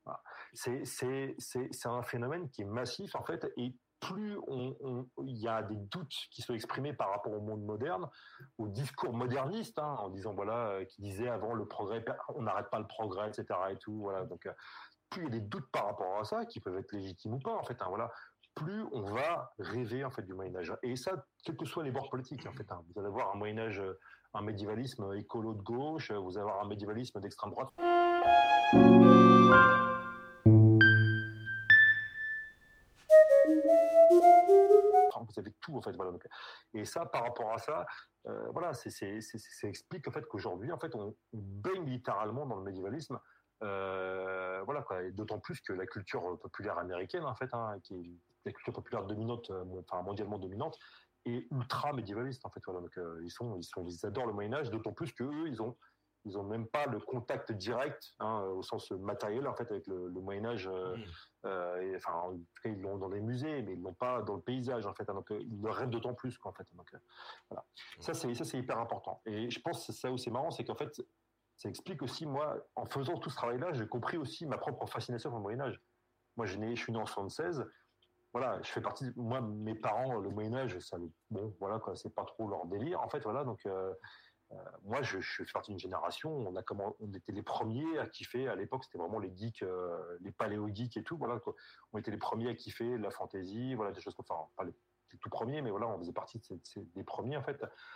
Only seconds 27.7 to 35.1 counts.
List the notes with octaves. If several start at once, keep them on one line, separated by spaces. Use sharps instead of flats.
F4
F5 G#5
A#2 F#3 C#4
C5 D6
C6 F6 G6
A2
G6
A6
D#5
C#5
D#4
E5
F4
F5
G4
G#4
F#5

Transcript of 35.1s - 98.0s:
Enfin, vous avez tout en fait. Voilà. Et ça, par rapport à ça, euh, voilà, c'est, ça explique en fait qu'aujourd'hui, en fait, on, baigne littéralement dans le médiévalisme. Euh, voilà d'autant plus que la culture populaire américaine, en fait, hein, qui est la culture populaire dominante, euh, enfin mondialement dominante, ultra médiévaliste en fait. Voilà. Donc euh, ils sont, ils sont, ils adorent le Moyen Âge, d'autant plus qu'eux, ils ont, ils ont même pas le contact direct hein, au sens matériel en fait avec le, Moyen Âge. Euh, mmh. euh, enfin, en tout cas, ils l'ont dans les musées, mais ils l'ont pas dans le paysage en fait. Hein. donc ils le rêvent d'autant plus quoi en fait. Donc voilà. Mmh. Ça c'est ça c'est hyper important. Et je pense que ça aussi marrant, c'est qu'en fait ça explique aussi moi en faisant tout ce travail-là, j'ai compris aussi ma propre fascination pour le Moyen Âge. Moi, je, je suis né en 76 voilà, je fais partie. moi, mes parents, le Moyen Âge, ça, bon, voilà, c'est pas trop leur délire. En fait, voilà, donc euh, euh, moi, je, je, fais partie d'une génération. On a on était les premiers à kiffer. À l'époque, c'était vraiment les geeks, euh, les paléo geeks et tout. Voilà, quoi. On était les premiers à kiffer la fantasy, voilà, des choses comme. Enfin, pas les, tout premiers, mais voilà, on faisait partie de des premiers en fait.